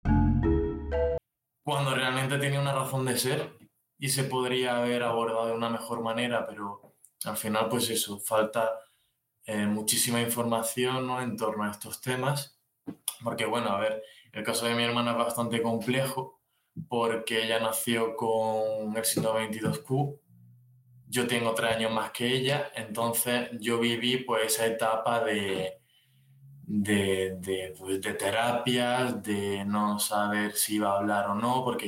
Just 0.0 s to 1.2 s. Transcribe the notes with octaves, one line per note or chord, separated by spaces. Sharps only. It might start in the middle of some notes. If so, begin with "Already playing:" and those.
F1 A3 A#3 D4
D2 E4 G#4
B4 E5 A5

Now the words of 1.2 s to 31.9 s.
Cuando realmente tenía una razón de ser y se podría haber abordado de una mejor manera, pero al final, pues eso, falta eh, muchísima información ¿no? en torno a estos temas, porque bueno, a ver, el caso de mi hermana es bastante complejo porque ella nació con el síndrome 22Q. Yo tengo tres años más que ella, entonces yo viví pues esa etapa de, de, de, pues, de terapias, de no saber si iba a hablar o no, porque